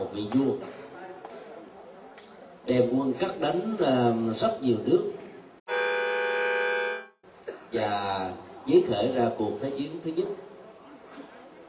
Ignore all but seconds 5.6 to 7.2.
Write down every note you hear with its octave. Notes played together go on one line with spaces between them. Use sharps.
F#3 G#3 A3 G4 B4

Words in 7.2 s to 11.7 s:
và giới khởi ra cuộc thế chiến thứ nhất.